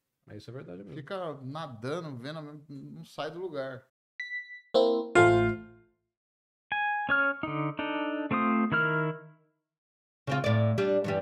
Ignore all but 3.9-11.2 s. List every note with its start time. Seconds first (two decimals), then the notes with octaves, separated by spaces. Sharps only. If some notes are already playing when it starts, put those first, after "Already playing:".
4.20 B6
4.74 A#3 C4 E4
5.15 A1 A3 F4 C5
6.72 G#5
7.09 C#4 C#5 F6
7.43 D3 D#4
7.79 D4 D#4 A4
8.31 A3 C4 F4 C5 D#6
8.72 D#3 E4 A#4 F6
10.27 C#3 C4 F4
10.44 A2 D5
10.78 G3 D4
11.04 G2 E3 G3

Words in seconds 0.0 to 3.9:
Mas isso é verdade mesmo. Fica nadando, vendo, não sai do lugar.